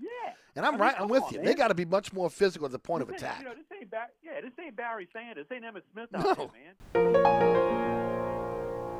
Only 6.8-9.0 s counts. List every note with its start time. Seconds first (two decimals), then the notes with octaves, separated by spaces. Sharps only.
6.95 F3 A#4
7.05 A#4
7.10 A#3 C#5
7.25 A#2 G#5
7.40 A#1 A#4
7.55 F3 C5
7.70 A#3
7.85 A#2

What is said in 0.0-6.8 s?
Yeah. And I'm I mean, right. I'm with on, you. Man. They got to be much more physical at the point this of attack. You know, this ain't Bar- yeah, this ain't Barry Sanders. This ain't Emmitt Smith out No. there, man.